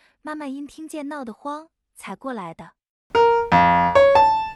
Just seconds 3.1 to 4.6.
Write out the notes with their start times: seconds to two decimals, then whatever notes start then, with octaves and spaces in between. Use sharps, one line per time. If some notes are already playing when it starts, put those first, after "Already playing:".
3.15 A#4
3.52 F2
3.95 C#5
4.15 A5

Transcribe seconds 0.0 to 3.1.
妈妈因听见闹得慌，才过来的，